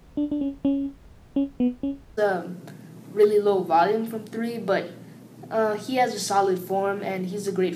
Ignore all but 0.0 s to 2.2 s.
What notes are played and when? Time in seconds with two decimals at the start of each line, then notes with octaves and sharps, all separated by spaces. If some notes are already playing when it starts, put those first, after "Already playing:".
0.17 D4
0.31 D4
0.41 C#4
0.65 C#4
1.36 C#4
1.60 B3
1.83 C#4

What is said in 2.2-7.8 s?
a um, really low volume from three, but uh, he has a solid form and he's a great